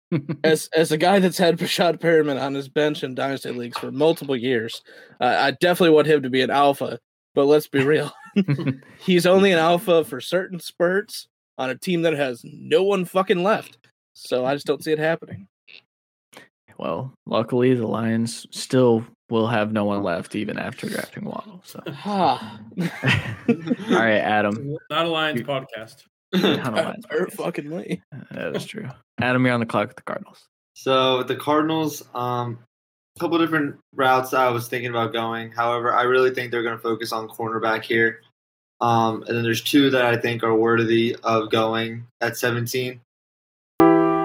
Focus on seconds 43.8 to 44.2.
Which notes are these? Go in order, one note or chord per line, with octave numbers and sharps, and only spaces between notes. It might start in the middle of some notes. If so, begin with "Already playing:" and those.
Already playing: E3 E4 G4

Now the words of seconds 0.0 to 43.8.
as as a guy that's had Rashad Perriman on his bench in dynasty leagues for multiple years, uh, I definitely want him to be an alpha. But let's be real, he's only an alpha for certain spurts on a team that has no one fucking left. So I just don't see it happening. well, luckily the Lions still will have no one left even after drafting Waddle. So, all right, Adam. Not a Lions podcast. Not a Lions podcast. fucking way. That is true. Adam, you're on the clock with the Cardinals. So the Cardinals, um, a couple different routes I was thinking about going. However, I really think they're going to focus on cornerback here. Um, and then there's two that I think are worthy of going at 17.